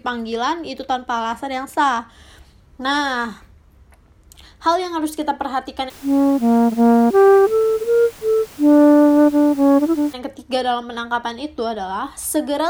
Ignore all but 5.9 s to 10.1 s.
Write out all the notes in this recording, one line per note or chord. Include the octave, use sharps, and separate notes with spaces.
C#4
A#3
A3
A#3
G4
A4
A4
A#4
A4
D4
D4
C#4
D4
E4
D4